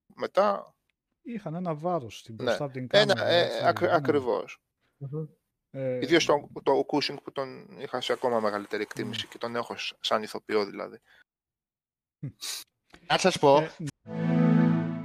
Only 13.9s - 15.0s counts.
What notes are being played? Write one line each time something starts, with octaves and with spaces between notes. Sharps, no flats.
A2 E3 A3 B3